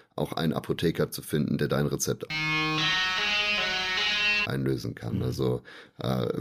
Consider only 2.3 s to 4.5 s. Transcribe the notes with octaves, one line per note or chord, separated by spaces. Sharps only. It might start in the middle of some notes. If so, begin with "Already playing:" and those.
Already playing: D#3
F#3
G#3
F#3
G#3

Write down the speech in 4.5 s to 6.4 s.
einlösen kann. Mhm. Also äh,